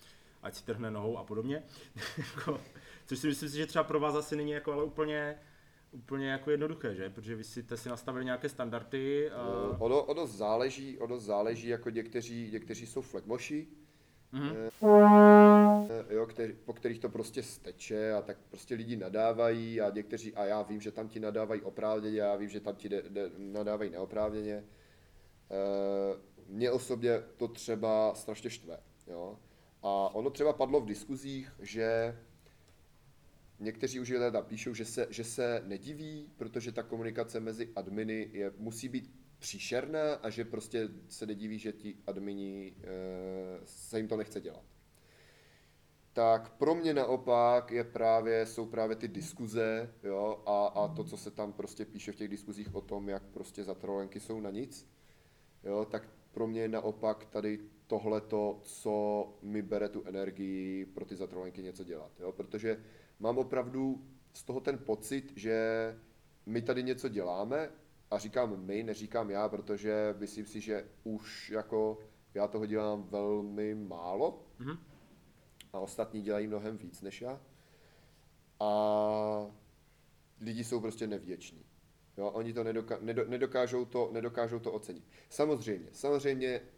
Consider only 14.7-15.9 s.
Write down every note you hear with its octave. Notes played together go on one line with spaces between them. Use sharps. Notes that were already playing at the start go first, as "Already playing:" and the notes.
G#3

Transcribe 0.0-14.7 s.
ať si trhne nohou a podobně. Jako, Což si myslím, že třeba pro vás asi není jako ale úplně, úplně jako jednoduché, že? Protože vy si, jste si nastavili nějaké standardy. A... ono, ono záleží, ono záleží, jako někteří, někteří jsou flagmoši, Mhm.